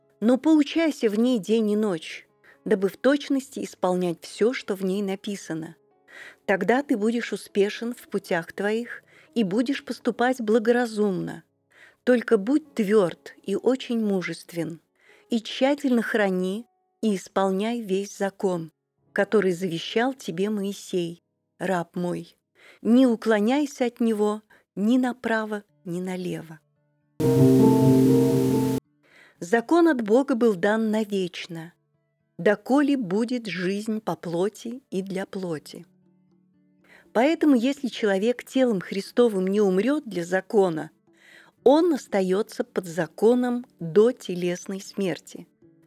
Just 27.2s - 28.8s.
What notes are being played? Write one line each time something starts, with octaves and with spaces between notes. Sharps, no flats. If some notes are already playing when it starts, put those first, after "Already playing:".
Already playing: C3 D#3
C3
A3
C3
D#3
C3
A3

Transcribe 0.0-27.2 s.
но поучайся в ней день и ночь, дабы в точности исполнять все, что в ней написано. Тогда ты будешь успешен в путях твоих и будешь поступать благоразумно. Только будь тверд и очень мужествен– и тщательно храни и исполняй весь закон, который завещал тебе Моисей, раб мой. Не уклоняйся от него ни направо, ни налево.